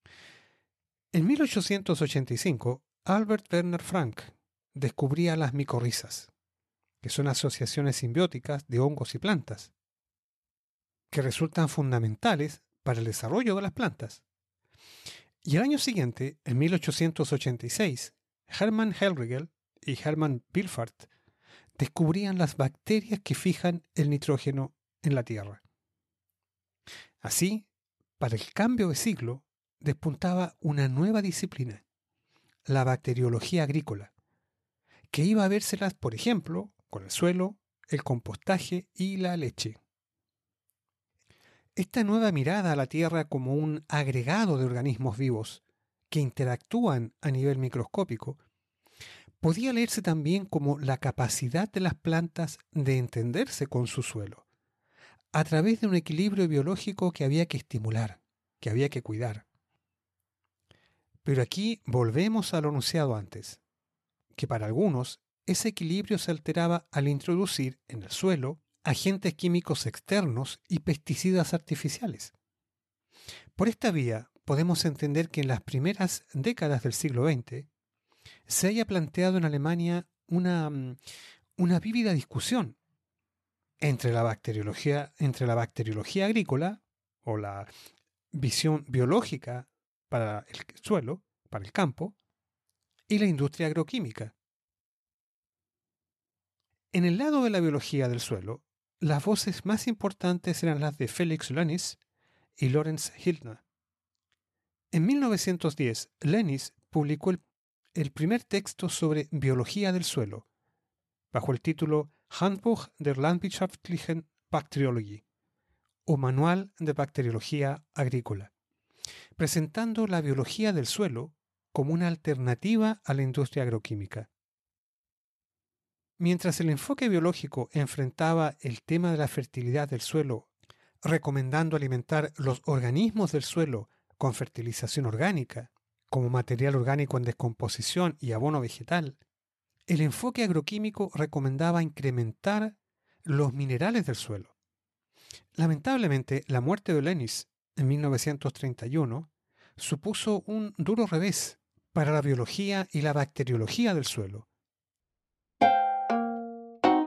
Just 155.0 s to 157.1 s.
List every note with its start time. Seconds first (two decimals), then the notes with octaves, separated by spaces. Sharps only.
155.61 C5 F5 G5
156.10 A#3
156.84 C4 D#4 F#4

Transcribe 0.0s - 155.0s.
En 1885, Albert Werner Frank descubría las micorrizas, que son asociaciones simbióticas de hongos y plantas, que resultan fundamentales para el desarrollo de las plantas. Y el año siguiente, en 1886, Hermann Hellriegel y Hermann Pilfart descubrían las bacterias que fijan el nitrógeno en la Tierra. Así, para el cambio de siglo, despuntaba una nueva disciplina, la bacteriología agrícola, que iba a vérselas, por ejemplo, con el suelo, el compostaje y la leche. Esta nueva mirada a la Tierra como un agregado de organismos vivos que interactúan a nivel microscópico podía leerse también como la capacidad de las plantas de entenderse con su suelo, a través de un equilibrio biológico que había que estimular, que había que cuidar. Pero aquí volvemos a lo anunciado antes, que para algunos ese equilibrio se alteraba al introducir en el suelo agentes químicos externos y pesticidas artificiales. Por esta vía podemos entender que en las primeras décadas del siglo XX se haya planteado en Alemania una, mm, una vívida discusión entre la bacteriología, entre la bacteriología agrícola o la visión biológica para el suelo, para el campo, y la industria agroquímica. En el lado de la biología del suelo, las voces más importantes eran las de Felix Lennis y Lorenz Hildner. En 1910, Lennis publicó el, primer texto sobre biología del suelo, bajo el título Handbuch der landwirtschaftlichen Bakteriologie, o Manual de Bacteriología Agrícola, presentando la biología del suelo como una alternativa a la industria agroquímica. Mientras el enfoque biológico enfrentaba el tema de la fertilidad del suelo, recomendando alimentar los organismos del suelo con fertilización orgánica, como material orgánico en descomposición y abono vegetal, el enfoque agroquímico recomendaba incrementar los minerales del suelo. Lamentablemente, la muerte de Lenis en 1931 supuso un duro revés para la biología y la bacteriología del suelo,